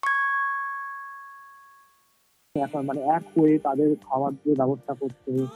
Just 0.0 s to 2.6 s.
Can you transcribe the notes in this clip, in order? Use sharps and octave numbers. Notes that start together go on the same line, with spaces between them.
C#6 G#6